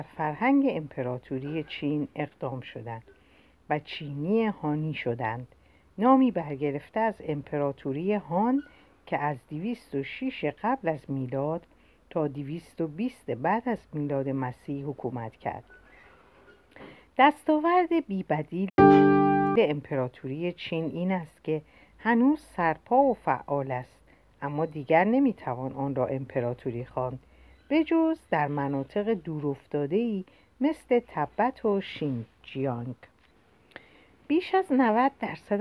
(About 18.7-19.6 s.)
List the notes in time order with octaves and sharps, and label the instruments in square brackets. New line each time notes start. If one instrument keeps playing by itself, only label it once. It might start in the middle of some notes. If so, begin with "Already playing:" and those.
[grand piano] D3 G3 D4 A4 [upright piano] G4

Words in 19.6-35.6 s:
امپراتوری چین این است که هنوز سرپا و فعال است اما دیگر نمی‌توان آن را امپراتوری خواند به جز در مناطق دورافتاده‌ای مثل تبت و شینجیانگ بیش از 90 درصد